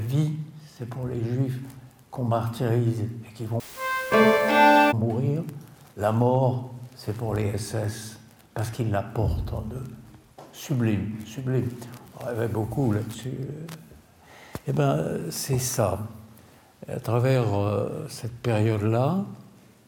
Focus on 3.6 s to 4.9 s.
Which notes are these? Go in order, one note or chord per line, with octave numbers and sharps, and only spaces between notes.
C5
A3 C5 D5
D4 G5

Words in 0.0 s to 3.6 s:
vie, c'est pour les juifs qu'on martyrise et qui vont